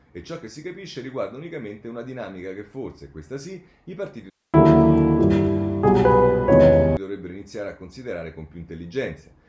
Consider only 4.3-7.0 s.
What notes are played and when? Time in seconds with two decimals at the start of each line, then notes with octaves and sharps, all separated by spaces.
4.54 D#2 D3 F#3 A#3 E4
5.19 G2 E3 G3
5.83 C2 B2 F#3 G#4
6.05 B4
6.48 E2 C3 D#3 G#3 B3 C#5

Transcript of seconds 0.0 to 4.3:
E ciò che si capisce riguarda unicamente una dinamica che forse, questa sì, i partiti